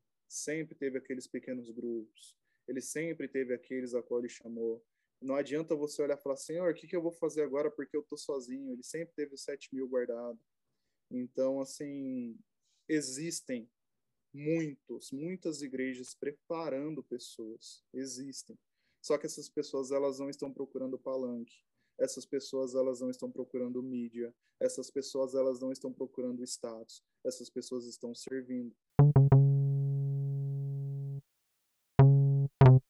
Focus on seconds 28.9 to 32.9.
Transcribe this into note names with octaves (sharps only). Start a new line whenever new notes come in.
D3
C#3
C#3
C#3
C#3
C3